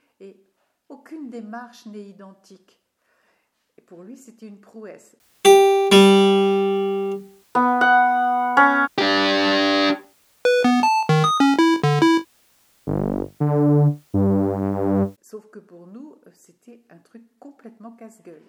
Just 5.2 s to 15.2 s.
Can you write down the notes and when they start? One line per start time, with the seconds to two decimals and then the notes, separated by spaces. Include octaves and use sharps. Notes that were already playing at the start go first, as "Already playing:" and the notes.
5.45 G4
5.92 G3
7.55 B3
7.81 F#5
8.57 C#4
8.98 D4 G4
10.45 B4
10.64 B3
10.83 A5
11.09 D#3
11.24 D#6
11.40 C#4
11.59 E4
11.83 D3
12.02 E4
12.87 G1
13.40 D3
14.14 G2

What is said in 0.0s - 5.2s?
et aucune des marches n'est identique. Et pour lui, c'était une prouesse.